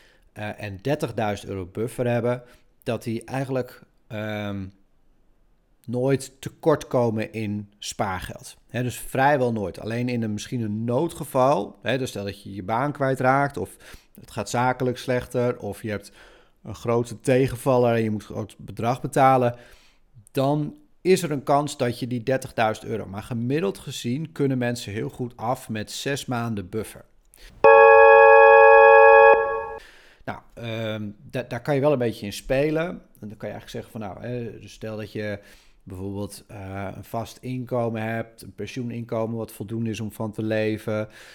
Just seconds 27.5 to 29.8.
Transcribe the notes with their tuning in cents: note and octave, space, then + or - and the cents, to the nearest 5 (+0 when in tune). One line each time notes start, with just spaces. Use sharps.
A4 +45 C#5 +0 G#5 +10